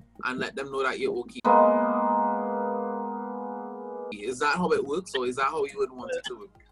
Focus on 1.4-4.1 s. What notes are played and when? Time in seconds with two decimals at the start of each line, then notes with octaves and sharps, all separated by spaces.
1.44 G#3 A#3 B3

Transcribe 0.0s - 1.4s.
and let them know that you're okay?